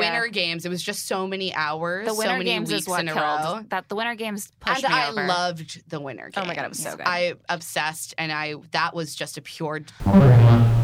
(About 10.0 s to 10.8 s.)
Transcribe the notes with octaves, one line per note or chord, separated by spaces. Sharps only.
G2
G3
C#3
B2
A#2